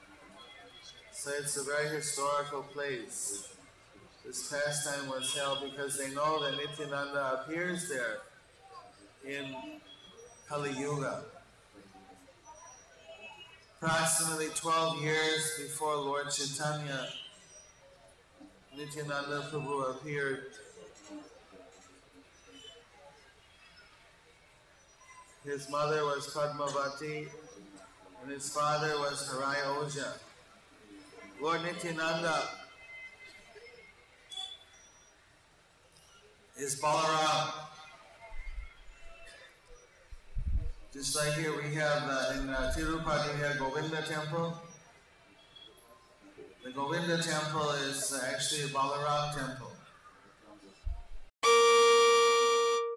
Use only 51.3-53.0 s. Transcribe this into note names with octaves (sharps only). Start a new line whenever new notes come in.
A#4 D6